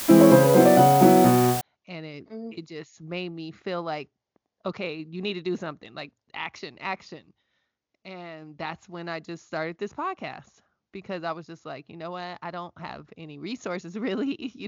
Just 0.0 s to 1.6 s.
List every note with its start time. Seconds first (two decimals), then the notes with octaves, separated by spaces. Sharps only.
0.08 E3 G#3 C4 E4
0.21 C#5
0.31 C#3 C5
0.43 B4
0.54 F#3 B3 E4 C5
0.66 D5
0.77 C#3 F#5
1.01 F#3 B3 E4
1.24 B2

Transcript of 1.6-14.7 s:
and it mm. it just made me feel like, okay, you need to do something, like action, action. And that's when I just started this podcast because I was just like, you know what, I don't have any resources really, you